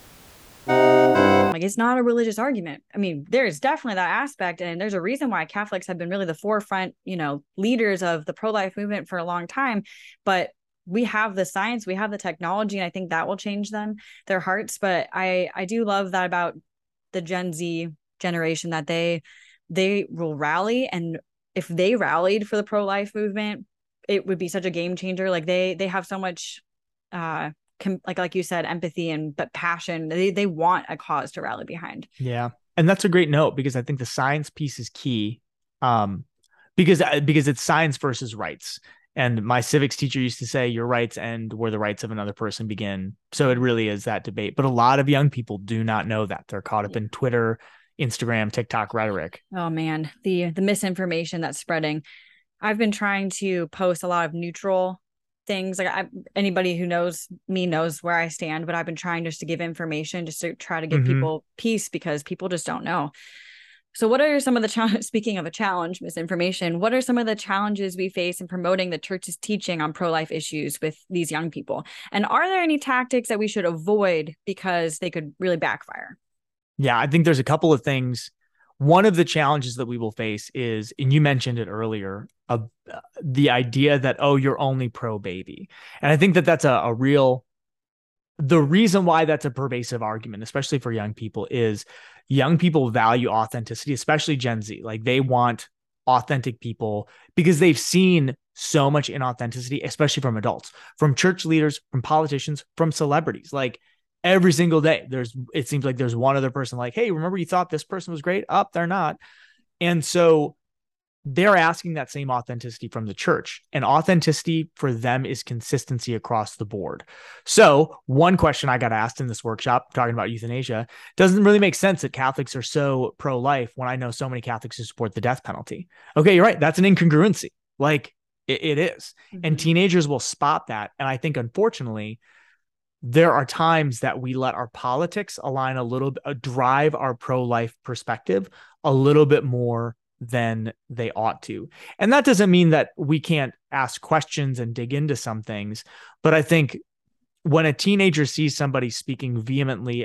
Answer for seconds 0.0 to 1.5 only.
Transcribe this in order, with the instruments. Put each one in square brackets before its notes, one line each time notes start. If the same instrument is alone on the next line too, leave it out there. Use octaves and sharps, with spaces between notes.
[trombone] C3 [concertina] D#4 F#5
[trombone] G2 [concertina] E4 C5 F#5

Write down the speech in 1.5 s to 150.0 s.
like, it's not a religious argument. I mean, there's definitely that aspect. And there's a reason why Catholics have been really the forefront, you know, leaders of the pro life movement for a long time. But we have the science, we have the technology, and I think that will change them, their hearts. But I, I do love that about the Gen Z generation that they, they will rally and if they rallied for the pro life movement, it would be such a game changer. Like they they have so much uh com- like like you said empathy and but passion. They they want a cause to rally behind. Yeah. And that's a great note because I think the science piece is key. Um because uh, because it's science versus rights. And my civics teacher used to say your rights end where the rights of another person begin. So it really is that debate. But a lot of young people do not know that. They're caught up in Twitter, Instagram, TikTok rhetoric. Oh man, the the misinformation that's spreading. I've been trying to post a lot of neutral things. Like I, anybody who knows me knows where I stand, but I've been trying just to give information, just to try to give mm-hmm. people peace because people just don't know. So, what are some of the challenges? Speaking of a challenge, misinformation, what are some of the challenges we face in promoting the church's teaching on pro life issues with these young people? And are there any tactics that we should avoid because they could really backfire? Yeah, I think there's a couple of things. One of the challenges that we will face is, and you mentioned it earlier, uh, the idea that, oh, you're only pro baby. And I think that that's a, a real, the reason why that's a pervasive argument, especially for young people, is young people value authenticity, especially Gen Z. Like they want authentic people because they've seen so much inauthenticity, especially from adults, from church leaders, from politicians, from celebrities. Like every single day, there's it seems like there's one other person like, hey, remember you thought this person was great? Up, oh, they're not. And so they're asking that same authenticity from the church and authenticity for them is consistency across the board so one question i got asked in this workshop talking about euthanasia doesn't really make sense that catholics are so pro-life when i know so many catholics who support the death penalty okay you're right that's an incongruency like it, it is. Mm-hmm. and teenagers will spot that and i think unfortunately there are times that we let our politics align a little bit, uh, drive our pro-life perspective a little bit more than they ought to. And that doesn't mean that we can't ask questions and dig into some things, but I think when a teenager sees somebody speaking vehemently